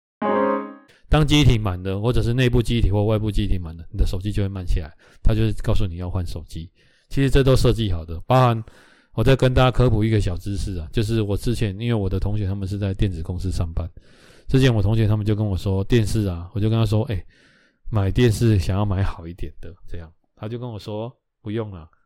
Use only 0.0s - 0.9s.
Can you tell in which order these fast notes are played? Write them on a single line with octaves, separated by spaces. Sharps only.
G#3 C#5 D#4 C4 C#4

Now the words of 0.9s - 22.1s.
当记忆体满的，或者是内部记忆体或外部记忆体满了，你的手机就会慢下来，它就是告诉你要换手机。其实这都设计好的，包含我再跟大家科普一个小知识啊，就是我之前因为我的同学他们是在电子公司上班。之前我同学他们就跟我说电视啊，我就跟他说，哎、买电视想要买好一点的，这样他就跟我说不用了，